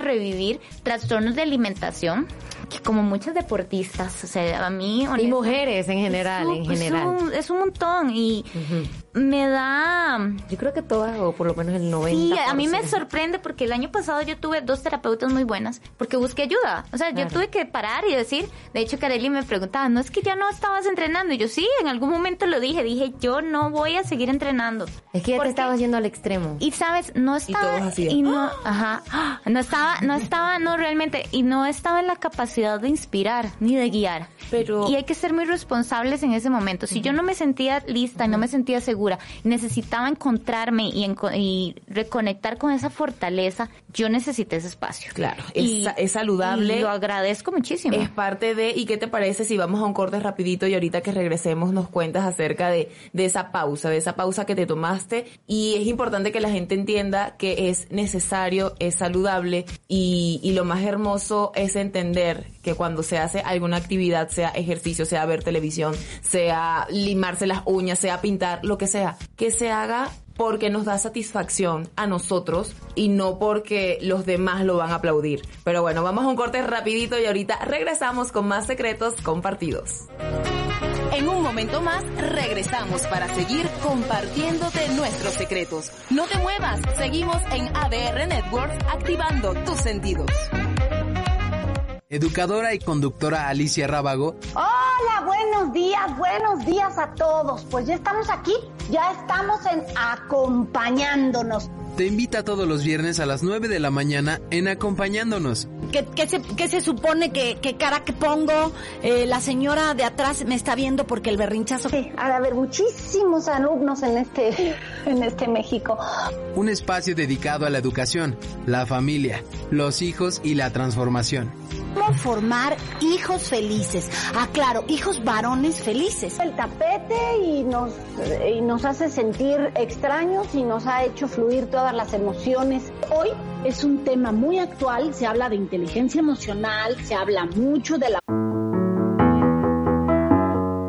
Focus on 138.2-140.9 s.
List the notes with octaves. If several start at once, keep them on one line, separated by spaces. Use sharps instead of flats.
A2
A2
F#3
A2
E2
E2
E2
E2
E4
F#2
F#2